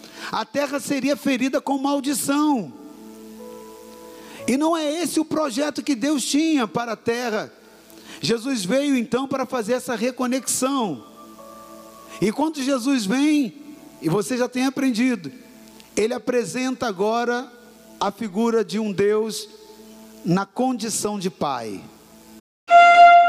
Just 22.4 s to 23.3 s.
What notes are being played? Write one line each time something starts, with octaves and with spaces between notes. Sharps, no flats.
F5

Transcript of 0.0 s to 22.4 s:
a terra seria ferida com maldição. E não é esse o projeto que Deus tinha para a terra. Jesus veio então para fazer essa reconexão. E quando Jesus vem, e você já tem aprendido, ele apresenta agora a figura de um Deus na condição de pai.